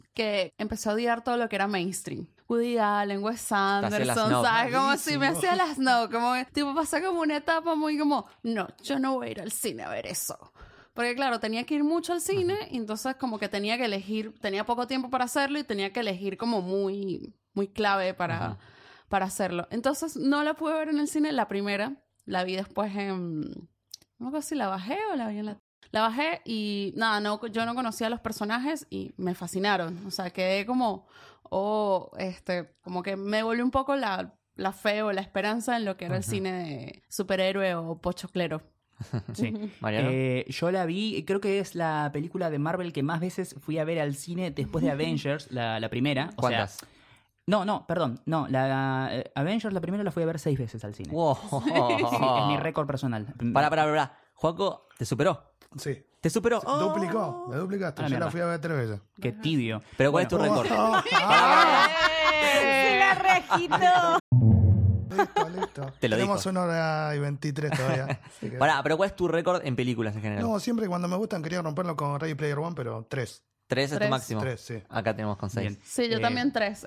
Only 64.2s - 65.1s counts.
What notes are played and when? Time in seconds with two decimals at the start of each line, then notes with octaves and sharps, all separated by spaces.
64.32 B2
64.41 A2
64.51 F#2